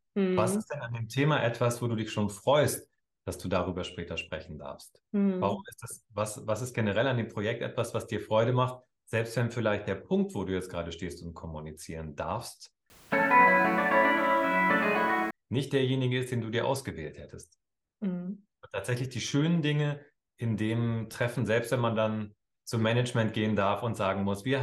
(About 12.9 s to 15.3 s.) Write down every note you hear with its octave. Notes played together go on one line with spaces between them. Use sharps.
A3 C#4 A4
B3 B4
F#3
E4
A3 F#4
D4 D5
C#4 E4 C#5
D4 D5
C#4 E4 E5
F#3 E4 E5
A3 D4 D5
G#3 G#4
E4 F#4
F#4